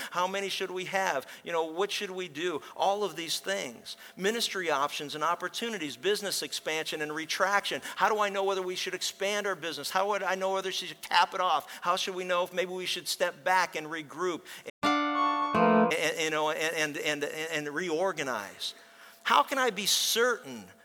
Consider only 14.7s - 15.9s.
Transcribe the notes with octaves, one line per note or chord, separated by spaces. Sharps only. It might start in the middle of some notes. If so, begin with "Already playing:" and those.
D4 F5 F#5
A5 C#6
F3 A3 A#3 B4